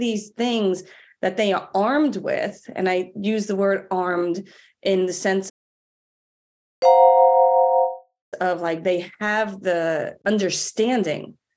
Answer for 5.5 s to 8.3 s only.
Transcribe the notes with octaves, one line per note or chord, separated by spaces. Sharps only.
C5 F5 F#5 A#5